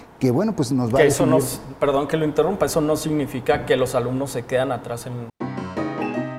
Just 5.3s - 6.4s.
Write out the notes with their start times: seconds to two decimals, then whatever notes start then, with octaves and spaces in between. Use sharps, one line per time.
5.40 G2 C3
5.57 F#2
5.77 A1 C#3 D#4 D#6 A#6
5.98 G#1 B2 G#3 G5 G#5 E7
6.14 C3 D#5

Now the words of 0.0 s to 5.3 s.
que, bueno, pues nos va Que a eso no, perdón que lo interrumpa, eso no significa que los alumnos se quedan atrás en,